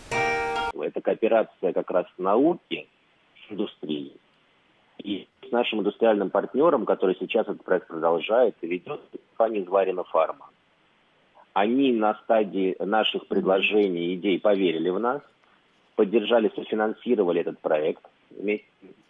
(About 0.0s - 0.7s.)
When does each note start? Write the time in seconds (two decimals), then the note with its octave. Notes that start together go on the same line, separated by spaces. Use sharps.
0.12 A#3 D#4 G4 A#4
0.56 A#4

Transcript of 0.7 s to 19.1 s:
Это кооперация как раз науки с индустрией. И с нашим индустриальным партнером, который сейчас этот проект продолжает и ведет, компания «Зварина Фарма». Они на стадии наших предложений идей поверили в нас, поддержали, софинансировали этот проект вместе